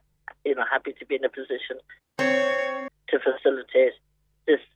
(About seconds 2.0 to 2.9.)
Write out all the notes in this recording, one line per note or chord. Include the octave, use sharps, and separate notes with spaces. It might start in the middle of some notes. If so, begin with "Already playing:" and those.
C4 C#5